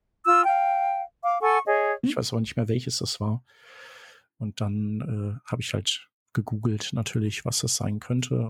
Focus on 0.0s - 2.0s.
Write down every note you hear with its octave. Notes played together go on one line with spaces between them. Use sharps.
F4 E6
F5 G5
F5 D6
A4 F#5 G#5 C#6
G#4 C#5 D#5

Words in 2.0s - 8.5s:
Ich weiß aber nicht mehr, welches das war. Und dann äh, habe ich halt gegoogelt natürlich, was das sein könnte.